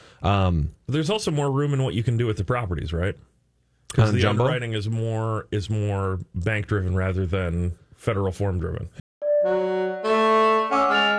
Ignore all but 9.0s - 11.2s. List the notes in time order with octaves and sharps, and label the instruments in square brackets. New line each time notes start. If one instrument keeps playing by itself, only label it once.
[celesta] D5
[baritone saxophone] F#3
A3
[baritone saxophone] C#4 [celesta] F#5 D6 E6
[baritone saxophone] G#3 [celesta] F6 A6 F7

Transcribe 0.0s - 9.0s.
um, There's also more room in what you can do with the properties, right? Because the jumbo? underwriting is more is more bank driven rather than federal form driven.